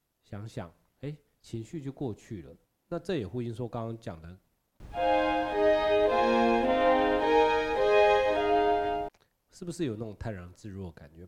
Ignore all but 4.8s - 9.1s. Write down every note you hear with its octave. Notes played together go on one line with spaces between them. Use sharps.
D#4 C5 F5 G#5
D#4 G#4 D#5
A#3 F4 C5 G#5
C4 D#4 G#4 F5
D#4 A#4 D#5 G#5
G#4 C5 D#5 G#5
D#4 G#4 F5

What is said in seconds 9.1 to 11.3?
是不是有那种泰然自若感觉？